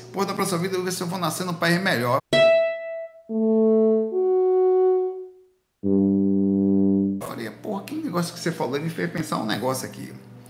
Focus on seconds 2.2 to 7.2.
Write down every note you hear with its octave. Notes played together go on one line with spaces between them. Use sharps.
E5
A3
F#4
G2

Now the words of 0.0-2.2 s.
pô, da próxima vida eu vou ver se eu vou nascer num país melhor.